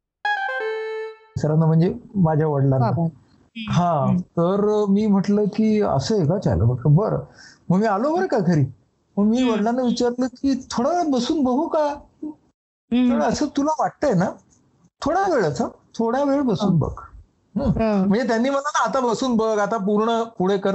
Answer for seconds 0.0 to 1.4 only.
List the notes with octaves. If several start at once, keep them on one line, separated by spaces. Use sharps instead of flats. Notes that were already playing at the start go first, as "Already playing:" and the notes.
G#5
G5
C5
A4